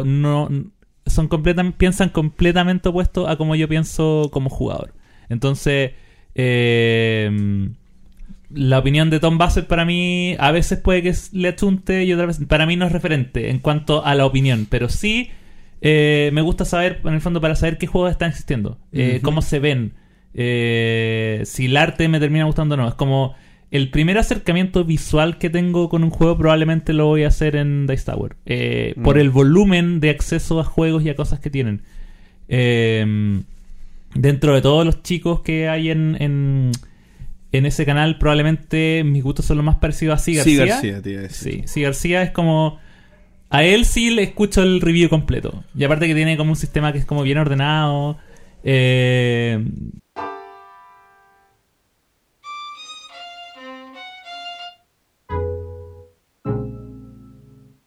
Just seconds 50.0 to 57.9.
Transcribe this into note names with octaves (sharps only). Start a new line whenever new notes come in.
G4 A4 F5 A5 B5 D6
D6
D#6
F5
C4
F#5
F5
G1 F2 G#4 B4
A#1 A#2 C#3 G#3 C4 E6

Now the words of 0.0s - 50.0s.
no son completamente piensan completamente opuesto a como yo pienso como jugador. Entonces, eh, la opinión de Tom Bassett para mí a veces puede que le achunte y otras veces para mí no es referente en cuanto a la opinión, pero sí eh, me gusta saber, en el fondo, para saber qué juegos están existiendo, eh, cómo se ven, eh, si el arte me termina gustando o no. Es como el primer acercamiento visual que tengo con un juego probablemente lo voy a hacer en Dice Tower, eh, por Mm. el volumen de acceso a juegos y a cosas que tienen. Eh, dentro de todos los chicos que hay en, en, en ese canal, probablemente mis gustos son los más parecidos a Sí García. Sí, García, decir. Sí, sí, García es como... A él sí le escucho el review completo. Y aparte que tiene como un sistema que es como bien ordenado. eh,